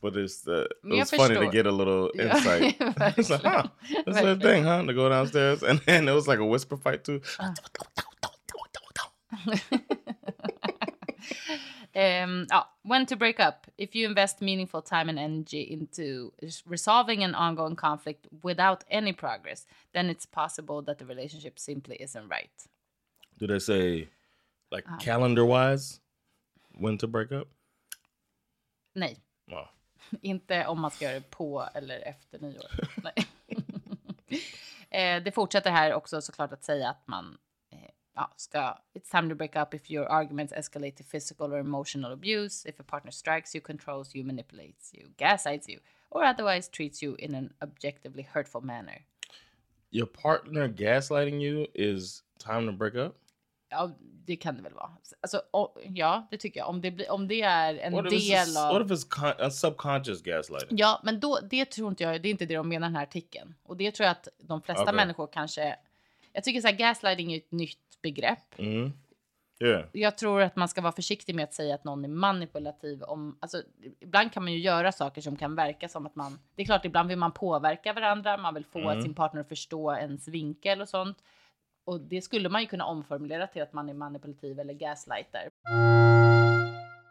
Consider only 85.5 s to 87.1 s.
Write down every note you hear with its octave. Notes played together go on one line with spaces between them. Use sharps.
A#2 F5